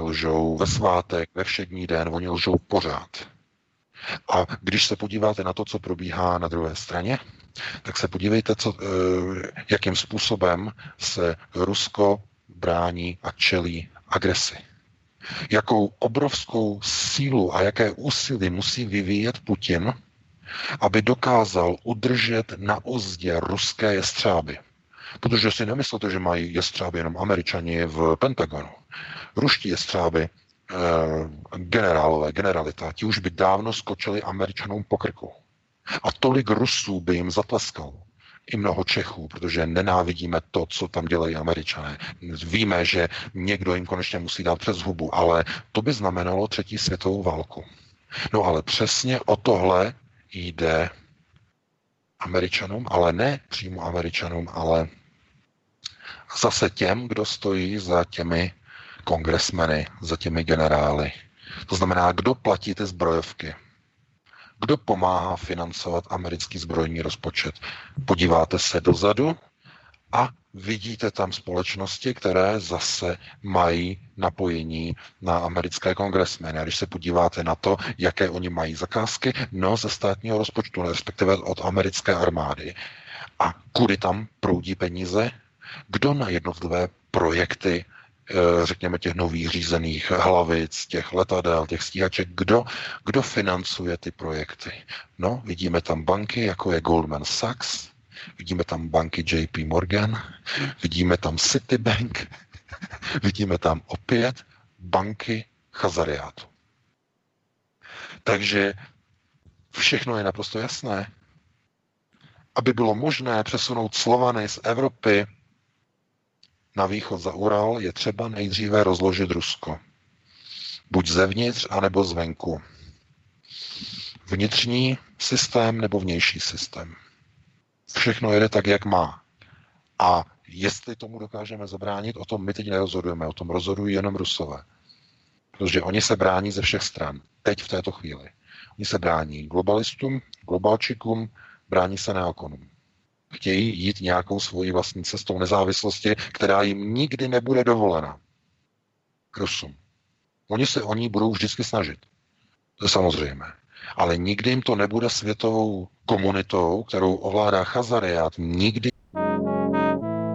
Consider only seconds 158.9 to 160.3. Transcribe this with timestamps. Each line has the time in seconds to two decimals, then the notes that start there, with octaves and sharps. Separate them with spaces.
159.13 F#2 C#3 G#3 D#4
159.43 C#4
159.72 D#4
160.01 A2 E3 E4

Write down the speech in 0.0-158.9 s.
lžou ve svátek, ve všední den, oni lžou pořád. A když se podíváte na to, co probíhá na druhé straně, tak se podívejte, co, eh, jakým způsobem se Rusko brání a čelí agresi jakou obrovskou sílu a jaké úsilí musí vyvíjet Putin, aby dokázal udržet na uzdě ruské jestřáby. Protože si nemyslíte, že mají jestřáby jenom američani v Pentagonu. Ruští jestřáby, eh, generálové, generalita, ti už by dávno skočili američanům po krku. A tolik Rusů by jim zatleskalo i mnoho Čechů, protože nenávidíme to, co tam dělají američané. Víme, že někdo jim konečně musí dát přes hubu, ale to by znamenalo třetí světovou válku. No ale přesně o tohle jde američanům, ale ne přímo američanům, ale zase těm, kdo stojí za těmi kongresmeny, za těmi generály. To znamená, kdo platí ty zbrojovky. Kdo pomáhá financovat americký zbrojní rozpočet? Podíváte se dozadu a vidíte tam společnosti, které zase mají napojení na americké kongresmeny. A když se podíváte na to, jaké oni mají zakázky, no ze státního rozpočtu, respektive od americké armády. A kudy tam proudí peníze? Kdo na jednotlivé projekty řekněme, těch nových řízených hlavic, těch letadel, těch stíhaček. Kdo, kdo financuje ty projekty? No, vidíme tam banky, jako je Goldman Sachs, vidíme tam banky JP Morgan, vidíme tam Citibank, vidíme tam opět banky chazariátu. Takže všechno je naprosto jasné. Aby bylo možné přesunout Slovany z Evropy na východ za Ural, je třeba nejdříve rozložit Rusko. Buď zevnitř, anebo zvenku. Vnitřní systém nebo vnější systém. Všechno jede tak, jak má. A jestli tomu dokážeme zabránit, o tom my teď nerozhodujeme, o tom rozhodují jenom Rusové. Protože oni se brání ze všech stran. Teď v této chvíli. Oni se brání globalistům, globalčikům, brání se neokonům. Chtějí jít nějakou svojí vlastní cestou nezávislosti, která jim nikdy nebude dovolena. Rusům. Oni se o ní budou vždycky snažit. To je samozřejmé. Ale nikdy jim to nebude světovou komunitou, kterou ovládá Chazariát, nikdy